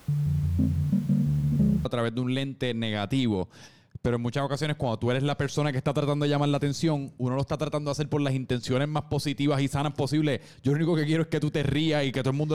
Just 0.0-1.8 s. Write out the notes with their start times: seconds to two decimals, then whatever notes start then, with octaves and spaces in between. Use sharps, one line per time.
0.08 D3
0.26 F2
0.43 F2
0.58 D3 G#3 C4
0.75 D3
0.92 D3 G3 A#3
1.09 D3 G3 A#3
1.26 D2
1.43 D3
1.52 A#3
1.59 D2 F3 G#3